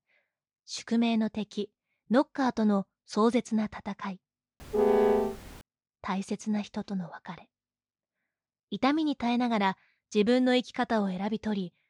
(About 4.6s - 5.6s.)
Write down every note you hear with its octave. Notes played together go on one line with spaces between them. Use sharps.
G#3 A3 B3 G4 G#4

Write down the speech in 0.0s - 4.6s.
宿命の敵、ノッカーとの壮絶な戦い。